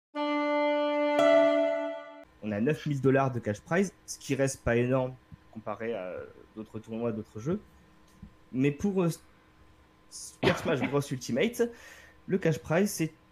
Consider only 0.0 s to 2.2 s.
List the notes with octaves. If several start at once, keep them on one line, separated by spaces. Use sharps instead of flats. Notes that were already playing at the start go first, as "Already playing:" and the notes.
D4
E5